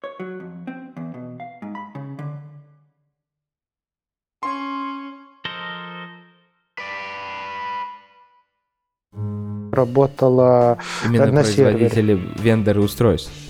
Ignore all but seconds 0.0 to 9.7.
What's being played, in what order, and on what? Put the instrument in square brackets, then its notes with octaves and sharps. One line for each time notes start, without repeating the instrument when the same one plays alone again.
[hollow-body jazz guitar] C#5
F#3
F2
C4
E2
B2
F5
G#2
B5
C#3
D3
[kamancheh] C#4 [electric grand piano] C6
[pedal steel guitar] F3 A4 A#4 C5 D#5
[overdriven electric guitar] B4 D5
[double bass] G#2